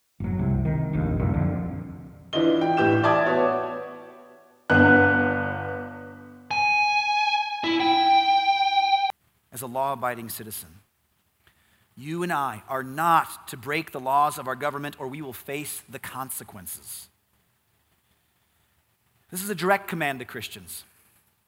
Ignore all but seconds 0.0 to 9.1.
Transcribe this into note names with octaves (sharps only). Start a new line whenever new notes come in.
F#1 F#3
C2 C3
D#3
F1 A#1 D#2
C2 F#2 A#2
F2 D3
E3 D4 E4 F4 D#5 G7
G5
A2 E3 G4 G6 E7
D5 E5 A5 D6 D#6 G#6
B3 F#4 C#5
G1 B3 D4 F#6
G#5
E4
G5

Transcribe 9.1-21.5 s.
as a law abiding citizen. You and I are not to break the laws of our government or we will face the consequences. This is a direct command to Christians.